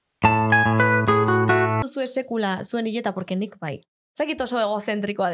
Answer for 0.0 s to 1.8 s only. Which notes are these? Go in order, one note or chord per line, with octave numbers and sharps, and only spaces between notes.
A2 A5
G#5
A2
B4
A2 G#4
F#4
A3 F#4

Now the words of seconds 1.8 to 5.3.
duzu sekula zuen hileta, porque nik bai. Ez dakit oso egozentrikoa